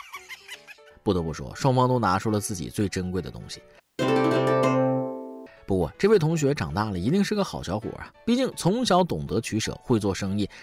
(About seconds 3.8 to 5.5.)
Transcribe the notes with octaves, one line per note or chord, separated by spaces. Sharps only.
C3 G3 C4 C5
A4
G4
E4
C3 G3 C4 G4
A4
C3 C5